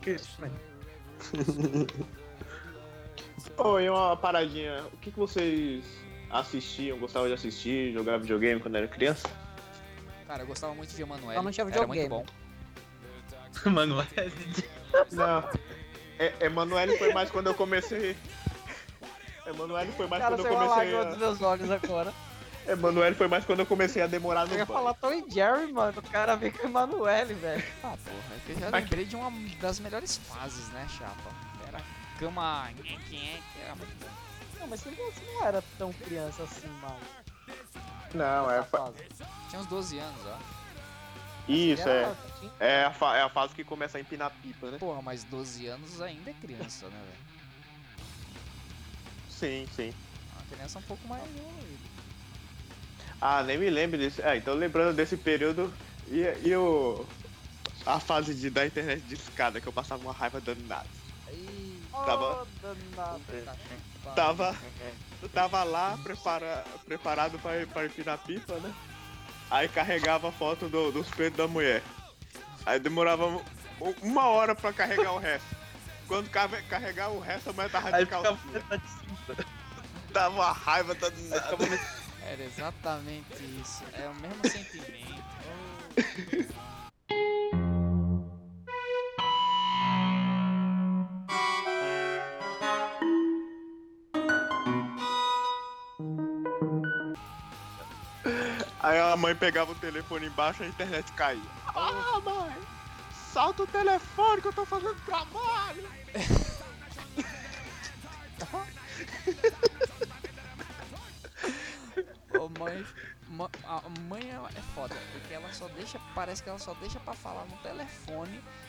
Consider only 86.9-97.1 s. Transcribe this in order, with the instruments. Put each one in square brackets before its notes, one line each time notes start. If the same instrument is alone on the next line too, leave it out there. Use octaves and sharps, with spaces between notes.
[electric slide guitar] G#4
F2
[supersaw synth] B4
[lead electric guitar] F#3 B5
[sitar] G3 F#4 [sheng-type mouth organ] B5 C#6 D6
[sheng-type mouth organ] F#4 E5 G5
[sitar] C#3
[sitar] G3 [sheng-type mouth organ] B5
[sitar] G#3 C#4 [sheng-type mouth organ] D#5 D#6
[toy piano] E4
[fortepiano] D#4
F#6
C6
B2
[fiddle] B4 D#6
[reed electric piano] D#3
D#4
B4
D#3
F#6
D#4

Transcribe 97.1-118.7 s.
Aí a mãe pegava o telefone embaixo e a internet caía. Ah, mãe! Salta o telefone que eu tô fazendo trabalho! Ô mãe, a mãe é é foda, porque ela só deixa, parece que ela só deixa pra falar no telefone